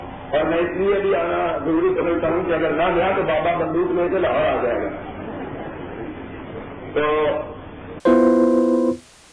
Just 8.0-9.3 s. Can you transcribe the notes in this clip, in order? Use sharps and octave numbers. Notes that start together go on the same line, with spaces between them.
B3 E4 F4 B4 C5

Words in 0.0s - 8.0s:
اور میں اس لیے بھی آنا ضروری سمجھتا ہوں کہ اگر نہ گیا تو بابا بندوق لے کے لاہور آ جائے گا۔ تو